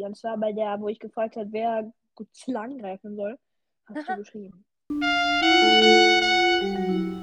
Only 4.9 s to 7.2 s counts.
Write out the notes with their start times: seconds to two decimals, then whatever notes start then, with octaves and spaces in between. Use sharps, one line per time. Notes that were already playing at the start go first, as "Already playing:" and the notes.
Already playing: D4
5.02 F5
5.41 E4 F#5
5.51 F4
5.62 A3 A4
5.72 A3 A4
5.82 F4 F#5
6.22 F#5
6.61 G3 G4
6.74 F#3 F#4
6.89 E4